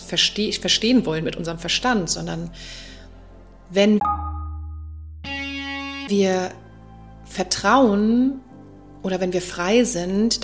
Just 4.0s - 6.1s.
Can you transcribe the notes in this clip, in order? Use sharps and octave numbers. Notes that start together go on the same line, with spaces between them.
D#2 G#5 D#6
C#4